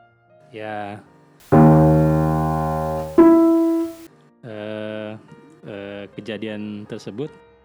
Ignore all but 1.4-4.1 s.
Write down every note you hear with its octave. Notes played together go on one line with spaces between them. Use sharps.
D#2
E4